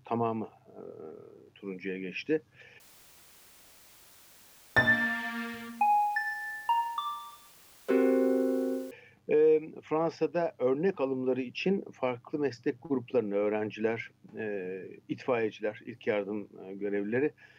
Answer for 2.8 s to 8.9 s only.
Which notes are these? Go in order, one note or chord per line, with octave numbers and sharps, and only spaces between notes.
A#3 A6
G#5
A6
A#5
D6
C4 F#4 G4 A#4 C5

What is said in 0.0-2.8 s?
Tamamı e, turuncuya geçti.